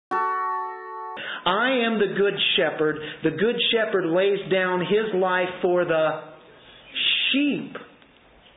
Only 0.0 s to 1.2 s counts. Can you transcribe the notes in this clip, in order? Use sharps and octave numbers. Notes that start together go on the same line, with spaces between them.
F#4 A4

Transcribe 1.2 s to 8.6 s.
I am the good shepherd. The good shepherd lays down his life for the sheep.